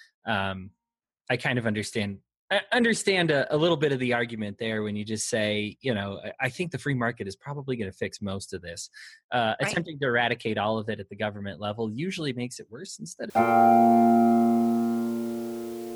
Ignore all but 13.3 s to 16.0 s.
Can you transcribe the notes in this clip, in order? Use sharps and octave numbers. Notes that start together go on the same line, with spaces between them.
A#2 A4 F5 G5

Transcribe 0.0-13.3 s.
um, I kind of understand I understand a, a, little bit of the argument there when you just say, you know, I think the free market is probably going to fix most of this. Uh, right. Attempting to eradicate all of it at the government level usually makes it worse instead